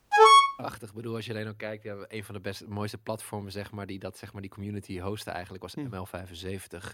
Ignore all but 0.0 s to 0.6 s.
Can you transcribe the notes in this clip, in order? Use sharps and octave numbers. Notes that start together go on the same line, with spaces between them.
G#5
A4
C#6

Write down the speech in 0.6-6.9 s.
prachtig. Ik bedoel, als je alleen ook kijkt, ja, een van de beste, mooiste platformen, zeg maar, die dat zeg maar die community hosten eigenlijk was Hm. ML75.